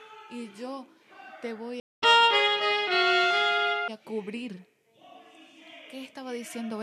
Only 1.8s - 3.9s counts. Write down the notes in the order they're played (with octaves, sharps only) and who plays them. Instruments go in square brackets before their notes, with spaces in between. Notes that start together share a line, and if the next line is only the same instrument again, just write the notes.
[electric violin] A#4 [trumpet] D#5
[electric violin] G#4 [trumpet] C#5
[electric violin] G#4 [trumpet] D#5
[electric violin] F#4 [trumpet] F5
[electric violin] G#4